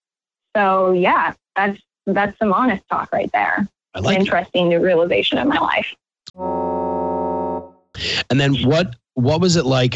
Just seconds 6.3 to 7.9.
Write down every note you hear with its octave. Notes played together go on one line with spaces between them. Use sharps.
F2 F#3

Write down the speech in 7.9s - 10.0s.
And then what what was it like?